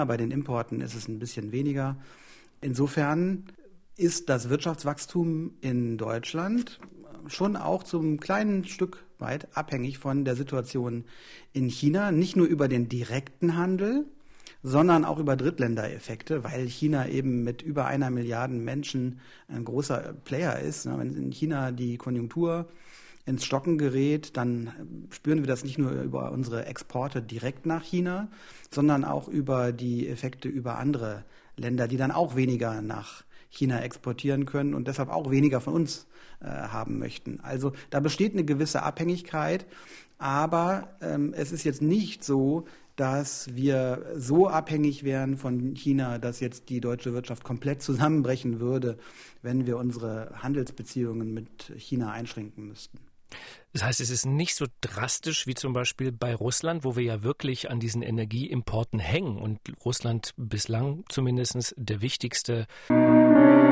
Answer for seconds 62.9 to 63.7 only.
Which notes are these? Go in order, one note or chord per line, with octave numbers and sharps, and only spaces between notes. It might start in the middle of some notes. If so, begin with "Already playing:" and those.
Already playing: B2 D#4
D#4
D4
C3 C#4